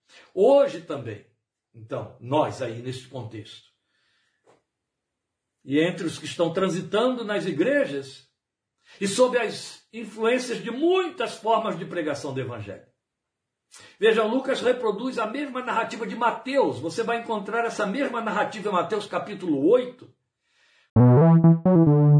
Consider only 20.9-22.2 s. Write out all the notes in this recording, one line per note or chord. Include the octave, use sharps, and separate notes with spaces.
A2
B2
D3
E3
E3
F#3
E3
D3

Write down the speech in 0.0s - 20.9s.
Hoje também, então, nós aí neste contexto. E entre os que estão transitando nas igrejas e sob as influências de muitas formas de pregação do Evangelho. Veja, Lucas reproduz a mesma narrativa de Mateus. Você vai encontrar essa mesma narrativa em Mateus capítulo 8,